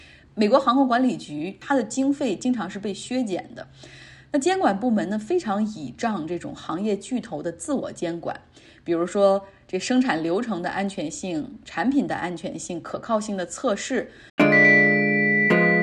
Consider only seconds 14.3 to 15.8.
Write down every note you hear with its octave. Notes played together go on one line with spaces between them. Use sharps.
D3 G#3 D4 F4 D7
B6
D7
F3 G#3 B3 F4 B6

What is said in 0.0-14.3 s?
美国航空管理局它的经费经常是被削减的。那监管部门呢，非常倚仗这种行业巨头的自我监管，比如说这生产流程的安全性、产品的安全性、可靠性的测试，